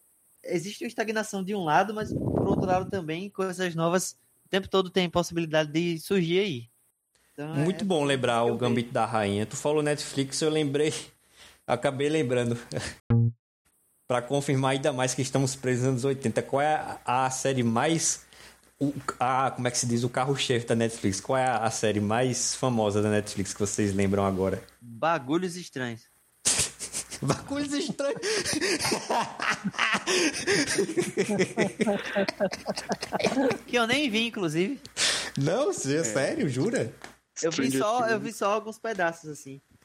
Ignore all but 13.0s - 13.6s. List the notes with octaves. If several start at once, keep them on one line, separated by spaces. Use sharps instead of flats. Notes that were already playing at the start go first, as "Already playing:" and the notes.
A#2